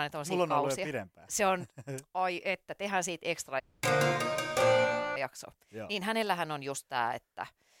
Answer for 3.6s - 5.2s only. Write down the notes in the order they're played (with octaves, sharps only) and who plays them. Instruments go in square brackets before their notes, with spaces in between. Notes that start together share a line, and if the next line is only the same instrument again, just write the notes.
[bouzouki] D3 F3 A#3
F4
D#4
D#4
A#2 F3 C4 D4